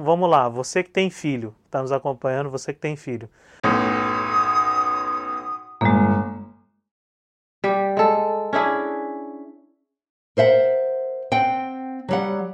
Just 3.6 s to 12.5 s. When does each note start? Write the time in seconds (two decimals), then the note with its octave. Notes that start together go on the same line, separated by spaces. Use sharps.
3.64 B1 F#2 A2 D#6
5.81 G1 G#3 A#3
7.64 G3 G4
7.97 G#3 A4
8.53 C#4 D4 E4 G#4
10.37 A#4 C5 E5 F#5
11.32 C4 F#5 G5
12.09 F#3 G3 F#5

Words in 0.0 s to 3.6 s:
vamos lá, você que tem filho, está nos acompanhando, você que tem filho.